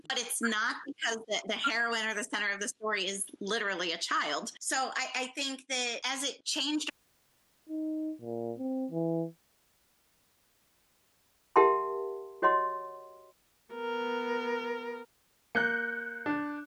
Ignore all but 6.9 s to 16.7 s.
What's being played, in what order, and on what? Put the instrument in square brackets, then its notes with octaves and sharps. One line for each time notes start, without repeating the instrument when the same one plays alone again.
[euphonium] D#4
A#2
C4
E3
[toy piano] G4 A#4 E5 F#5 A5 C6
F#4 C#5 D#5 F#5 C6
[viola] B3 A#4
[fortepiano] A#3 [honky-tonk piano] F#6 G6 C#7
[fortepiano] D4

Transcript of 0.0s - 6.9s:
but it's not because the, the heroine or the center of the story is literally a child. So I, I, think that as it changed